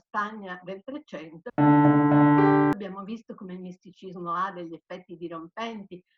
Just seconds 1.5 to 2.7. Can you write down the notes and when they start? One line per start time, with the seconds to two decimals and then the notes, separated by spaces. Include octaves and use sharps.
1.58 D3
1.85 D3
2.11 D3
2.38 G4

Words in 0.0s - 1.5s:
Spagna del Trecento,